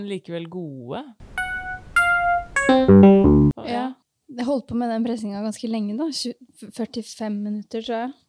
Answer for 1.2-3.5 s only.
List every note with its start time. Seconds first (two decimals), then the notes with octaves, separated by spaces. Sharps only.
1.38 F#5
1.96 F5
2.56 C#5
2.69 C4
2.88 G2
3.03 G3
3.24 D2